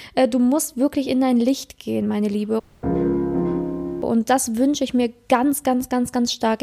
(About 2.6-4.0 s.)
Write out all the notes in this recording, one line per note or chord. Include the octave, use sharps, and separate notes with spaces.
C#2 C#3 F3 A#3
C#3 F3 C4 D#4